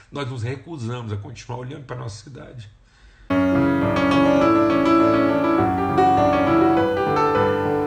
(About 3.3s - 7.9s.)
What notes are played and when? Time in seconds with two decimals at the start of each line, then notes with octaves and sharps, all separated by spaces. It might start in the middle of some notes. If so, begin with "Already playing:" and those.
Already playing: F#2 C#4
3.52 C#3 E3
3.81 F#2 D4
3.96 C#4
4.11 C#3 E3 C#4
4.25 D4
4.36 D4
4.41 A2 E4
4.55 D4
4.70 E3 C#4
4.85 E4
4.99 A2 D4
5.14 C#4
5.29 E3 D4
5.44 E4
5.58 F#2 F#4
5.78 G4
5.89 C#3 E3
5.98 F#4
6.17 F#2 D4
6.33 C#4
6.47 C#3 E3 E4
6.61 F#4
6.77 G2 B4
6.97 G4
7.06 D3
7.16 A4
7.35 G2 B4
7.65 D3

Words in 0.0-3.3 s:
Nós nos recusamos a continuar olhando para a nossa cidade,